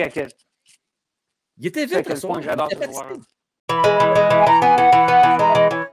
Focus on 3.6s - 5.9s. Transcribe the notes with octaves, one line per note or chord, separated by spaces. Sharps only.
E3 B5
G#3
B5
E3
C#5
G#3 D#5
E3 E5
G#5
E3 A#5
B3 G#5
E3 F#5
E3
B3
E3
G#3 A#5
E5
E3 D#5
E3 C#5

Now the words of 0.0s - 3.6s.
à quel- Il était à vite à joueur. fatigué.